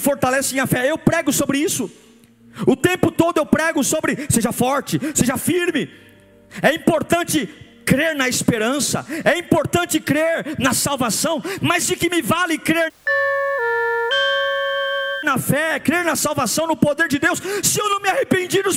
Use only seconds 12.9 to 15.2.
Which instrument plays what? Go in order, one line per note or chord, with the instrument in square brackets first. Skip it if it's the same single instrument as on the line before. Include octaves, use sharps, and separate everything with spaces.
[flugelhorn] C#5 [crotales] A6
[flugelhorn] A#4
[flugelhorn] C#5 [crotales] G6 G7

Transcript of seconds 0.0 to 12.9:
fortalecem a fé. Eu prego sobre isso. O tempo todo eu prego sobre seja forte, seja firme. É importante crer na esperança, é importante crer na salvação, mas de que me vale crer